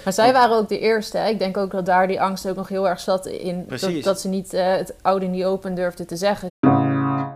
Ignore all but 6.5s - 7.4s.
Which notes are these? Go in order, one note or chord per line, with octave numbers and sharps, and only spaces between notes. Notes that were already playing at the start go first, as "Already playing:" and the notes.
A1 C#3